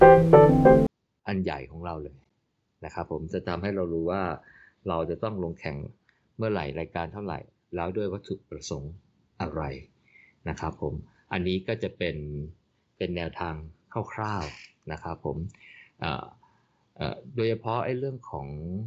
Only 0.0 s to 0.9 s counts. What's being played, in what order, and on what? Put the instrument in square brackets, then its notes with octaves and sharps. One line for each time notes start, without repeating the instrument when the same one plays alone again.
[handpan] E3 [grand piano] G4 C5
[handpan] E3
[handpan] D3 [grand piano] A4 D5
[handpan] C4
[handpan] A3 [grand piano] G4 C5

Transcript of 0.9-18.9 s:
อันใหญ่ของเราเลยนะครับผมจะทำให้เรารู้ว่าเราจะต้องลงแข่งเมื่อไหร่รายการเท่าไหร่แล้วด้วยวัตถุประสงค์อะไรนะครับผมอันนี้ก็จะเป็นเป็นแนวทางคร่าวๆนะครับผมโดยเฉพาะไอ้เรื่องของ